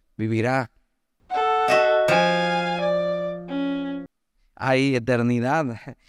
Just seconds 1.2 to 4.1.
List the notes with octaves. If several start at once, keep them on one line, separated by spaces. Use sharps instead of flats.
A4 F#5
F#4 D#5 E5
F3 F5 G#5
D5
C#4